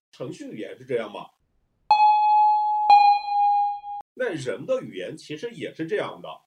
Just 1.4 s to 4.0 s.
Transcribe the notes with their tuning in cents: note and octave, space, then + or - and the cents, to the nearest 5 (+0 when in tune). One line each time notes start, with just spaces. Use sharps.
G#5 +30
G#5 -30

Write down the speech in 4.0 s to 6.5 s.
那人的语言其实也是这样的。